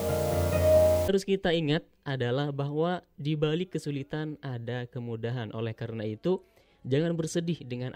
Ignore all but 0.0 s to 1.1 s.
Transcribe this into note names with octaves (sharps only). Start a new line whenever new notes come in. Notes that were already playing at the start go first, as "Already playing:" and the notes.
Already playing: F2 G#3 A#4 D5
D3 F5
F2
F2 D#5
G#3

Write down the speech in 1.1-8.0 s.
harus kita ingat adalah bahwa di balik kesulitan ada kemudahan. Oleh karena itu, jangan bersedih dengan